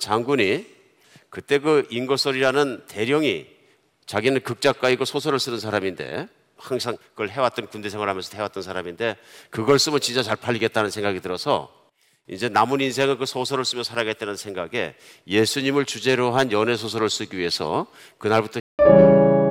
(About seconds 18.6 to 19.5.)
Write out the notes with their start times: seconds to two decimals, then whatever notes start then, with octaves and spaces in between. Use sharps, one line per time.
18.79 D5
18.85 C#3 E3 G3 C#5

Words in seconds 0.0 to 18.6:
장군이 그때 그 인거설이라는 대령이 자기는 극작가이고 소설을 쓰는 사람인데 항상 그걸 해왔던 군대 생활하면서 해왔던 사람인데 그걸 쓰면 진짜 잘 팔리겠다는 생각이 들어서 이제 남은 인생을 그 소설을 쓰며 살아야겠다는 생각에 예수님을 주제로 한 연애 소설을 쓰기 위해서 그날부터